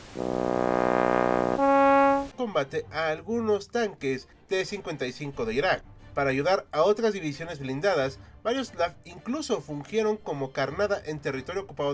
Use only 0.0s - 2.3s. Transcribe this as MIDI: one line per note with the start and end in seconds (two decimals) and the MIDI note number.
0.17 1.57 35
1.58 2.22 61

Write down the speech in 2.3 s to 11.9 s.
combate a algunos tanques T-55 de Irak. Para ayudar a otras divisiones blindadas, varios LAF incluso fungieron como carnada en territorio ocupado